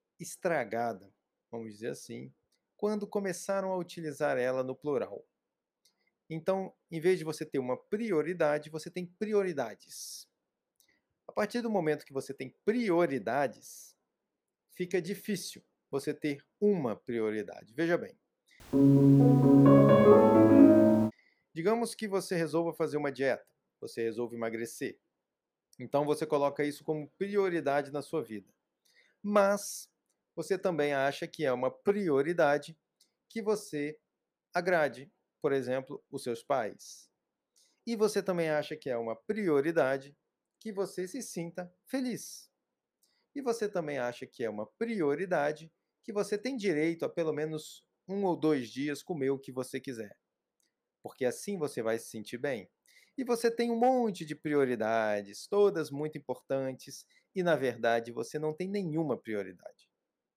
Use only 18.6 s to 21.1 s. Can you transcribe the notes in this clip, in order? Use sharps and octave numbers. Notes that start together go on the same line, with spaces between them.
C#3
C#3
B3
C#3
G#3 C#5
A2 C#5
G#4
B3 A4
A2 E4
C#4
A2 D#4
A2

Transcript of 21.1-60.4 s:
digamos que você resolva fazer uma dieta, você resolve emagrecer. Então você coloca isso como prioridade na sua vida. Mas você também acha que é uma prioridade que você agrade, por exemplo, os seus pais. E você também acha que é uma prioridade que você se sinta feliz. E você também acha que é uma prioridade que você tem direito a pelo menos um ou dois dias comer o que você quiser. Porque assim você vai se sentir bem. E você tem um monte de prioridades, todas muito importantes, e na verdade você não tem nenhuma prioridade.